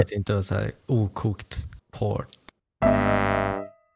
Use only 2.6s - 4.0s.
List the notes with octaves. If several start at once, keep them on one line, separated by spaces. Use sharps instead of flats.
G#1 G2 B3 D#5 E5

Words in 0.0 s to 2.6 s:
att det inte var så här okokt hårt